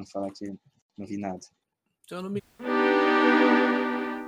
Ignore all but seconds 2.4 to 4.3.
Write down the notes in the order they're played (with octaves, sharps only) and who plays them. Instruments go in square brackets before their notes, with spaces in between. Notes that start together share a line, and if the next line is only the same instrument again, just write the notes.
[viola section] B3 D4 D#4 G4